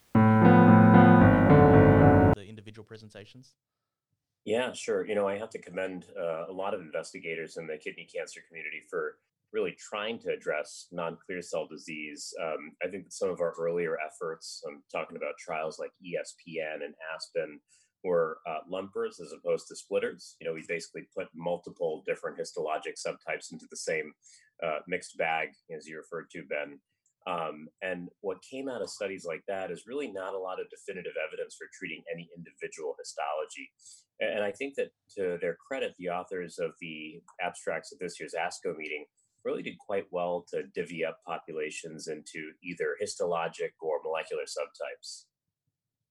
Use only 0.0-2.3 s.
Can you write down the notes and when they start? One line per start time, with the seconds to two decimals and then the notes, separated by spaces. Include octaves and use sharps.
0.15 A2
0.42 F3 B3
0.68 A2
0.94 F3 B3
1.21 G#1
1.46 F#2 D3
1.73 G#1
1.99 F#2 D3